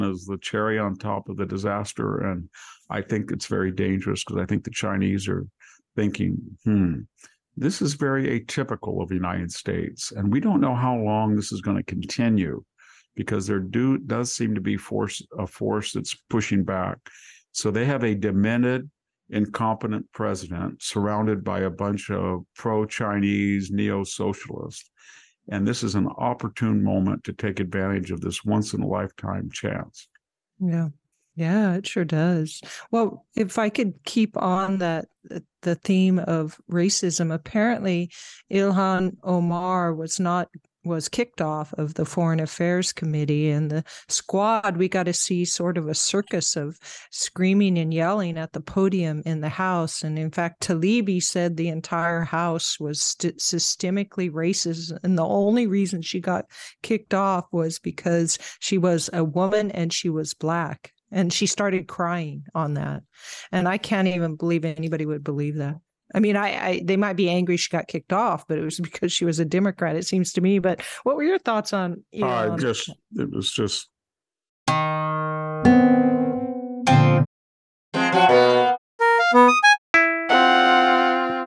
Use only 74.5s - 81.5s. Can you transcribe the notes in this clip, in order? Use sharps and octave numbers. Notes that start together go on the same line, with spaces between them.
D#3
B3 C4
A#2 D3 F3 C4
F3 G#3 C4
F3 F#3 F#4
B2 A#3 B3
A#4
F5
B3
D#6
G#5
E4
C4 F4 F#5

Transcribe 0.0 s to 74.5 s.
as the cherry on top of the disaster, and I think it's very dangerous because I think the Chinese are thinking, hmm, this is very atypical of the United States, and we don't know how long this is going to continue because there do does seem to be force a force that's pushing back. So they have a demented, incompetent president surrounded by a bunch of pro-Chinese neo-socialists. And this is an opportune moment to take advantage of this once in a lifetime chance. Yeah. Yeah, it sure does. Well, if I could keep on that the theme of racism, apparently Ilhan Omar was not was kicked off of the Foreign Affairs Committee and the squad. We got to see sort of a circus of screaming and yelling at the podium in the House. And in fact, Taibbi said the entire House was st- systemically racist. And the only reason she got kicked off was because she was a woman and she was black and she started crying on that. And i can't even believe anybody would believe that. I mean I, I, they might be angry she got kicked off but it was because she was a democrat it seems to me. But what were your thoughts on you know, uh, just it was just